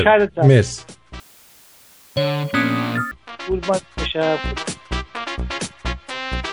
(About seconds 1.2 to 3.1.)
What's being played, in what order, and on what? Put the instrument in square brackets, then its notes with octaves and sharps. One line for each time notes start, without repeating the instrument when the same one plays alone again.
[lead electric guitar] D3 [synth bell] C#5
[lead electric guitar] A#2 D4 [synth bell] B3 C#4 D#6
[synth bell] D#6 F6 A6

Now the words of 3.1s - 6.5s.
قربانت بشم.